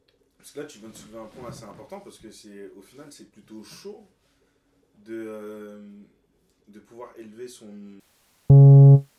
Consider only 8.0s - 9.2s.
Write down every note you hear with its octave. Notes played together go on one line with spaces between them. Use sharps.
C#3